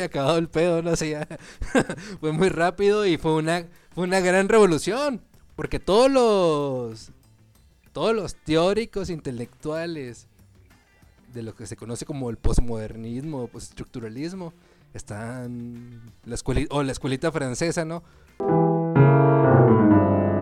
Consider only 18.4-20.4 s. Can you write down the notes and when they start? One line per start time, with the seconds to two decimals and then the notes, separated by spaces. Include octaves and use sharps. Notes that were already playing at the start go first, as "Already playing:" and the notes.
Already playing: G#3 B3 E4 G4
18.48 E3
18.95 C#3 A#3 C#4 E4 A4
19.43 C3
19.50 A#2
19.55 B2
19.68 A2
19.79 G#2
19.90 G2 D3 F3 G#3 C4 E4